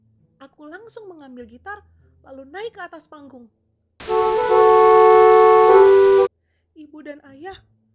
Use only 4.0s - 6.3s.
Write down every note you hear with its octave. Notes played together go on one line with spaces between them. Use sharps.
F#4 A4
A4
B4
F#4 A4
G4 B4